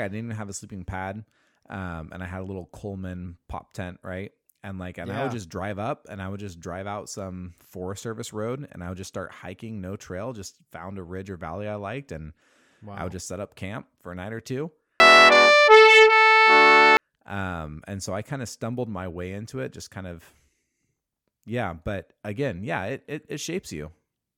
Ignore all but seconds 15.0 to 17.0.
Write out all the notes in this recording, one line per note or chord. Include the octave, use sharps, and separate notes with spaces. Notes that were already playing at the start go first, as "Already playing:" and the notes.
Already playing: G#3 B3 D4 F#4 E5
D5
A4
A4
A3 D4 F#4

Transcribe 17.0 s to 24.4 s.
Um, and so I kind of stumbled my way into it, just kind of, yeah. But again, yeah, it it, it shapes you.